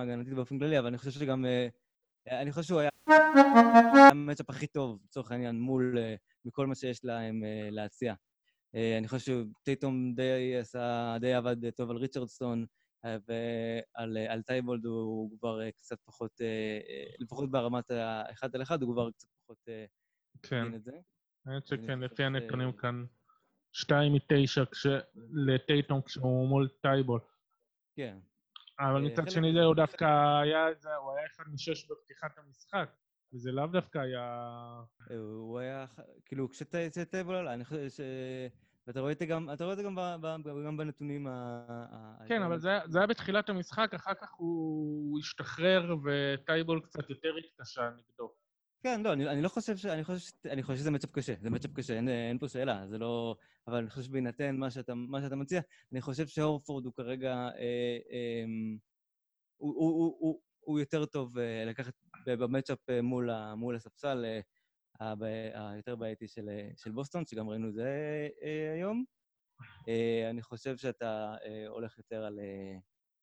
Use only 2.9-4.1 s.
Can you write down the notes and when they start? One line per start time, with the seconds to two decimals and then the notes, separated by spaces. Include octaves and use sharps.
3.09 D#4
3.35 C#4
3.55 A#3
3.74 A#3
3.93 C#4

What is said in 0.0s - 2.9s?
ההגנתית באופן כללי, אבל אני חושב שגם... אה, אני חושב שהוא היה